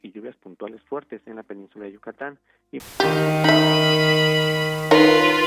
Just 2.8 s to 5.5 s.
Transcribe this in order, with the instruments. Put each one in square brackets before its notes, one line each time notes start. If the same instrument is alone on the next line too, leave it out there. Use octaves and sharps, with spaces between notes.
[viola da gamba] D#3 [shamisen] G4
[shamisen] D#4 E5 [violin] B5
[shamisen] D#4 A#4 C#5 [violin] F4 B4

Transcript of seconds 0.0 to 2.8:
y lluvias puntuales fuertes en la península de Yucatán y